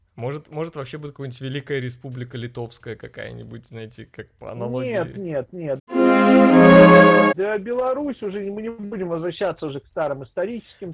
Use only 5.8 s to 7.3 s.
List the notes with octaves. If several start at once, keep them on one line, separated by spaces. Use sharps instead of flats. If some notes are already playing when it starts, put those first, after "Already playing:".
G#3 C4 F4
F3 G#3 D#4 G#4 C#5